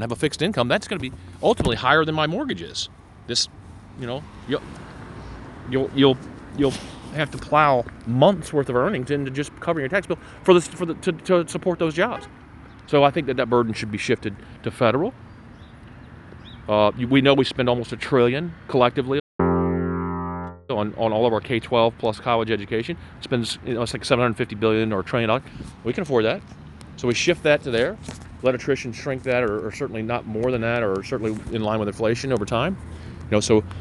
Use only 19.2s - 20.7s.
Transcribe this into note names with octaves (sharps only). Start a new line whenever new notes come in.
F2 G4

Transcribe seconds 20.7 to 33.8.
on, on all of our K-12 plus college education. It spends you know, it's like 750 billion or a trillion dollars. We can afford that, so we shift that to there. Let attrition shrink that, or, or certainly not more than that, or certainly in line with inflation over time. You know, so